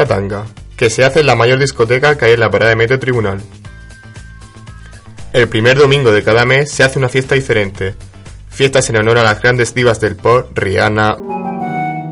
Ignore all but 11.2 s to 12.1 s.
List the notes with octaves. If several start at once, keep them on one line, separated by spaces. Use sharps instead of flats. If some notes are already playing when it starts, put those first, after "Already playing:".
Already playing: G3 G#3 A#3
F#3 G#5
E3 G5
D#3 F#5
D#3
E3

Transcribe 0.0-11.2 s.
tanga, que se hace en la mayor discoteca que hay en la parada de Metro Tribunal. El primer domingo de cada mes se hace una fiesta diferente. Fiestas en honor a las grandes divas del pop, Rihanna,